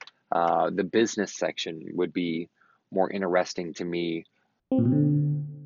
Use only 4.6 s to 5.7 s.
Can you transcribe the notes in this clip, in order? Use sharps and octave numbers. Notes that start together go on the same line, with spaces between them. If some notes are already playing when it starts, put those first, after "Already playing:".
C4
A#2
B2
D3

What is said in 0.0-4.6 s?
Uh, the business section would be more interesting to me